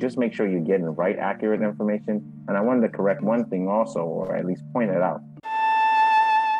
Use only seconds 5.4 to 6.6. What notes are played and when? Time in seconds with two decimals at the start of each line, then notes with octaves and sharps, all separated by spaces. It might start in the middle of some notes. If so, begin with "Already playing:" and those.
5.49 A5